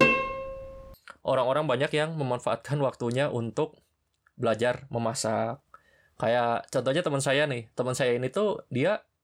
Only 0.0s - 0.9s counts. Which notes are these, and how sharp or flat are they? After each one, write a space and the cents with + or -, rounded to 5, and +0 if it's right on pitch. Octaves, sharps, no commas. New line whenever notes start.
C5 +40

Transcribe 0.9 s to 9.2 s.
orang-orang banyak yang memanfaatkan waktunya untuk belajar memasak. Kayak contohnya teman saya nih, teman saya ini tuh dia